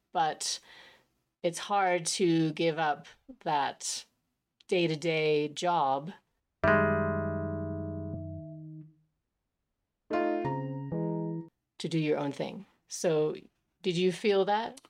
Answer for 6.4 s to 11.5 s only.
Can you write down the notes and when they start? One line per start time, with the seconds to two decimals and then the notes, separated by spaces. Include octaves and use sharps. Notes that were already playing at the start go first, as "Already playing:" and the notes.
6.64 F#2 D#3 G3 G#3 D#4 E5
10.10 A3 D#4 F4
10.45 C#3 C4 A#5
10.92 E3 G#3